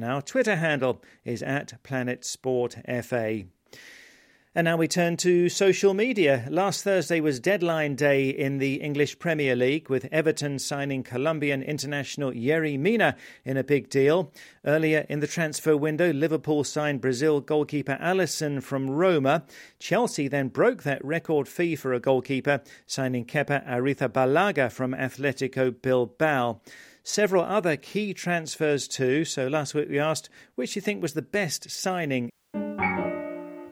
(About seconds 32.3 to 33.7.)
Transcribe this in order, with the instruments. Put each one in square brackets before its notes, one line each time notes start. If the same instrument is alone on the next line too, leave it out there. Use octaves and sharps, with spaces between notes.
[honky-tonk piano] G#3 [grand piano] D4
[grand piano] F#2 A#5 C#7 [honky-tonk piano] G5 G#5 D6
[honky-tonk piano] F3 D#5 [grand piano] D4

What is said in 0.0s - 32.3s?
our Twitter handle is at planetsportfa. And now we turn to social media. Last Thursday was deadline day in the English Premier League with Everton signing Colombian international Yerry Mina in a big deal. Earlier in the transfer window, Liverpool signed Brazil goalkeeper Alisson from Roma. Chelsea then broke that record fee for a goalkeeper, signing Kepa Arrizabalaga from Atletico Bilbao. several other key transfers too. So last week we asked which you think was the best signing